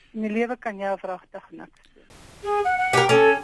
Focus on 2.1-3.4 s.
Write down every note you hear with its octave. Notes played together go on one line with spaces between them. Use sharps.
G#4
F#5
F#5
G4 A#4
C#4 A4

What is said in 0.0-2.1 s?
In die lewe kan jy vragtig niks doen.